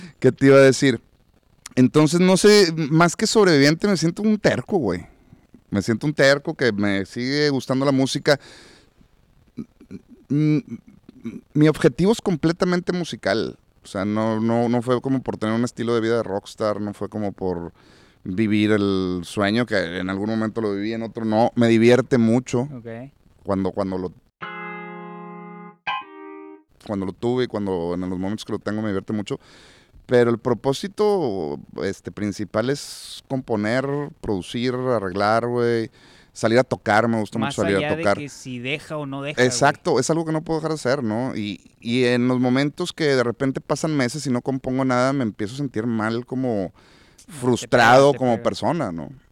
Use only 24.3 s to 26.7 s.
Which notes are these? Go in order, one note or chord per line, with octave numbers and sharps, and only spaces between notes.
F3 G#3 G#4 E6 F#6
G5 G#5 B5 C6
D#4 G4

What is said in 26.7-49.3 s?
cuando lo tuve y cuando en los momentos que lo tengo me divierte mucho. Pero el propósito este, principal es componer, producir, arreglar, güey. Salir a tocar, me gusta Más mucho salir allá a tocar. de que si deja o no deja. güey. Exacto, es algo que no puedo dejar de hacer, ¿no? Y, y en los momentos que de repente pasan meses y no compongo nada, me empiezo a sentir mal como frustrado te como pega. persona, ¿no?